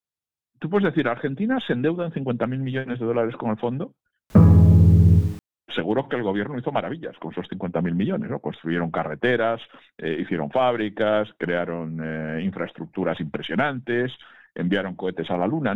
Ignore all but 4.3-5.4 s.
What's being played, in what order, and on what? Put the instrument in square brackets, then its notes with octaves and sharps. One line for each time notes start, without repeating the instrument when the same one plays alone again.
[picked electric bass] F2 G#2 E3 G#3